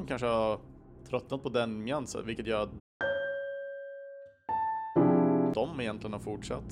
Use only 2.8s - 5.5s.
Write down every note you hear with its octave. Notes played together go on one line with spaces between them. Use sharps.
C#5 G6
A5
C3 F3 D4 E4 G4 G#4